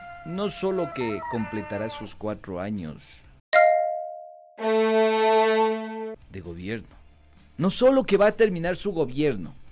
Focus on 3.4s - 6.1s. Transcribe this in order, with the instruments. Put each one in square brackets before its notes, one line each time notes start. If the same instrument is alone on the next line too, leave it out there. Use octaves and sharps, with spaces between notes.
[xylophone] D#5 F5 F6
[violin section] A3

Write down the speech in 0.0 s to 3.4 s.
no solo que completará sus cuatro años